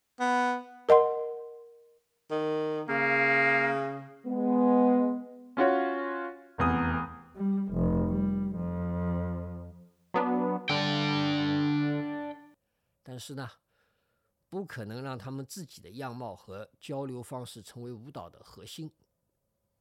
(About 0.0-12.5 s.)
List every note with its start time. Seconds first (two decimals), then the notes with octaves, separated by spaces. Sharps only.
0.20 B3
0.89 A#4 D#5 F#5 C6
2.31 D#3
2.89 C#3 A#3
4.26 G#3 B3
5.57 C#4 F4 F#4 C#5
6.58 F1 E2 D#6
7.37 G3
7.73 F1
8.09 G3
8.56 F2
10.14 F#3 B3 D4
10.69 D3 D4 G5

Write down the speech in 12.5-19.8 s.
但是呢，不可能让他们自己的样貌和交流方式成为舞蹈的核心。